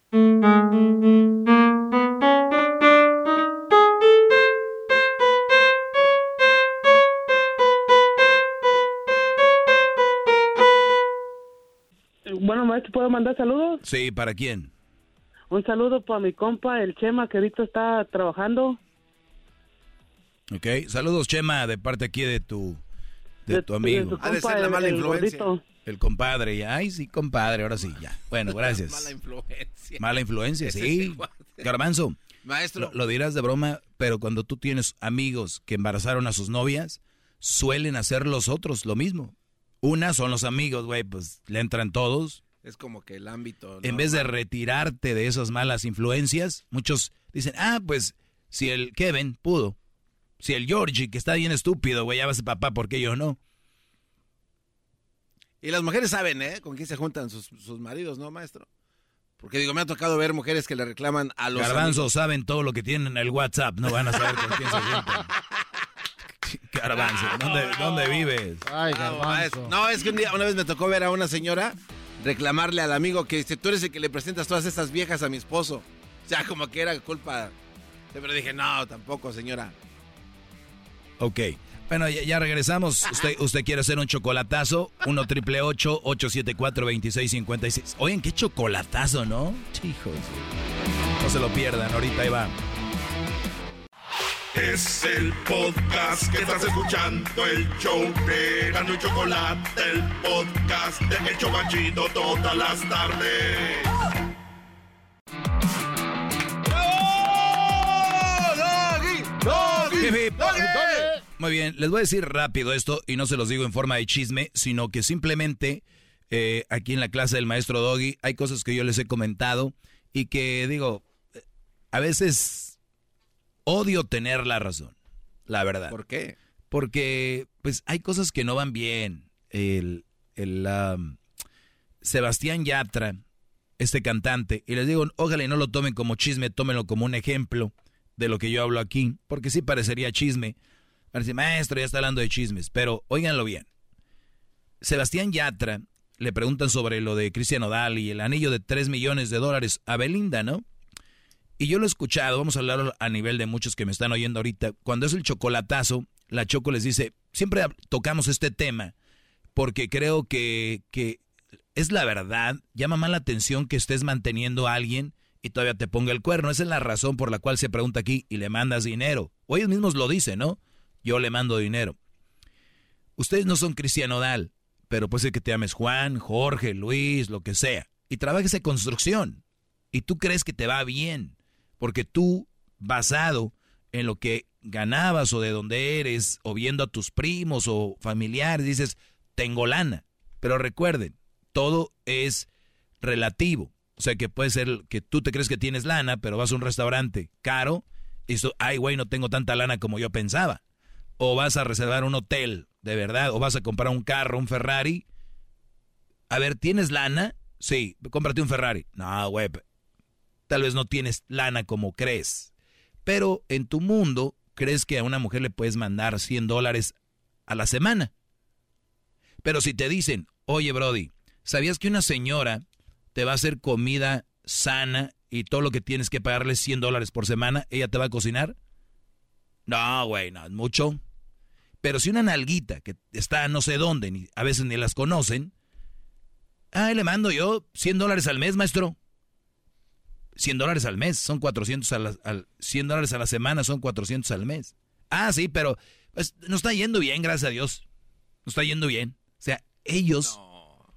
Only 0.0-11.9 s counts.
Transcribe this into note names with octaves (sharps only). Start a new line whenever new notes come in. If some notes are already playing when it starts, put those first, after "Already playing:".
A3
G#3
A3
A3
A#3
B3
C#4
D4
D4
D#4
G#4
A4
C5
C5
B4
C5
C#5
C5
C#5
C5
B4
B4
C5
B4
C5
C#5
C5
B4
A#4
B4